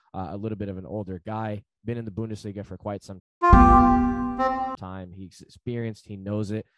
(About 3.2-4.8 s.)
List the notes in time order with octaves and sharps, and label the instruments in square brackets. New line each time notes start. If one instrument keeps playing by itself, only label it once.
[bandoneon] F4
[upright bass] B3 [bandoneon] G4
[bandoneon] C4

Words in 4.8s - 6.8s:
time. He's experienced, he knows it.